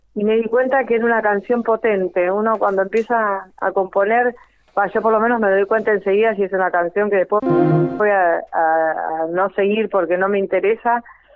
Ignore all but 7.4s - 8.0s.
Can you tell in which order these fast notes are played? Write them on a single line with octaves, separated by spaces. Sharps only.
C4 F4 D#3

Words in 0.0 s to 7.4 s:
y me di cuenta que era una canción potente. Uno cuando empieza a componer, bah, yo por lo menos me doy cuenta enseguida si es una canción que después